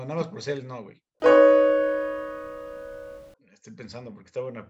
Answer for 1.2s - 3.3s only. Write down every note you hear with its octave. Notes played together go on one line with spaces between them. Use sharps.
D#4 B4 C#5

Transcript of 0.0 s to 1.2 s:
nada más por ser él no, güey.